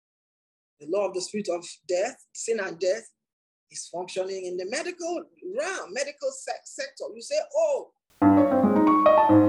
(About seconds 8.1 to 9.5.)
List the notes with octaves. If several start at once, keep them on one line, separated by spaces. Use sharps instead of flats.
G2
C#5
C4
G#3
D#4
C#6
D#5
A5
G#2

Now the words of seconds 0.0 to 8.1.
The law of the spirit of death, sin and death, is functioning in the medical realm, medical sector. You say, oh,